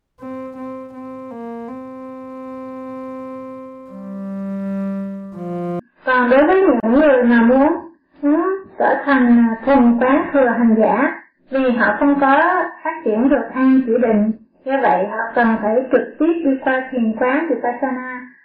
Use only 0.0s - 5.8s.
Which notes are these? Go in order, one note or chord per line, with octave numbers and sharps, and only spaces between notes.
C4
C4
C4
A#3
C4
G3
F3